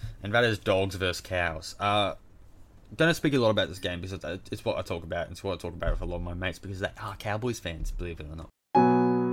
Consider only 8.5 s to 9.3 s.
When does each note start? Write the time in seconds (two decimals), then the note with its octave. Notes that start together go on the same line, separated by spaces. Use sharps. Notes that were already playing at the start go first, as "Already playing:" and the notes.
8.75 B2 F#3 B3 G#5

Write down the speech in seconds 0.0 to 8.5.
and that is dogs versus cows. Uh, don't speak a lot about this game because it's what I talk about. It's what I talk about with a lot of my mates because they are Cowboys fans, believe it or not.